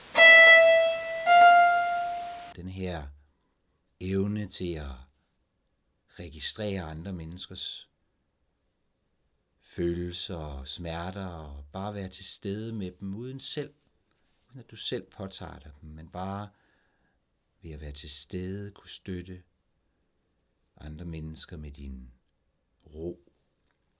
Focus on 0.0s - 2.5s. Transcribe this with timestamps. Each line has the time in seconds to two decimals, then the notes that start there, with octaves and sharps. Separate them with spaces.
0.16 E5
1.27 F5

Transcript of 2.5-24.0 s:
Den her evne til at registrere andre menneskers følelser og smerter og bare være til stede med dem uden selv, uden at du selv påtager dig dem, men bare ved at være til stede kunne støtte andre mennesker med din ro